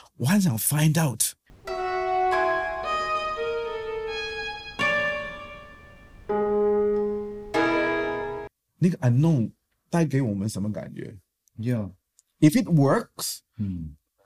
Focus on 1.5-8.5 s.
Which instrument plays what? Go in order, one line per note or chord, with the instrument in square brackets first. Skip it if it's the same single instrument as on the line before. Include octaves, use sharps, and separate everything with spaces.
[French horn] F#4 [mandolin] E5
[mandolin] E4 G#5 C6
[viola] D#5
A#4
A4
G#5
[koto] C#5 D5
[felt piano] G#3
[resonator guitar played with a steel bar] B2 E4 G#4 A#4